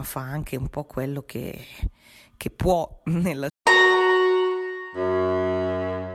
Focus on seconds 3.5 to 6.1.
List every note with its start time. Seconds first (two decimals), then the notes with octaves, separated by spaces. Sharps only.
3.67 F#4 A#5
4.95 F#2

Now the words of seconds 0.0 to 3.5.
fa anche un po' quello che, che può nella